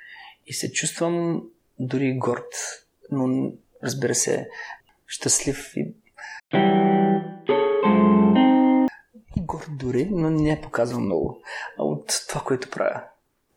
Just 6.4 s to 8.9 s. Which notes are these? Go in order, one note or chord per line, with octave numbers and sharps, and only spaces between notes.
E3 F#3 G3
G#4 A4 C#5
F#2 F3 G#3 A4 C5
C4 D#4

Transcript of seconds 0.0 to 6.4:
И се чувствам дори горд, но разбира се, щастлив и,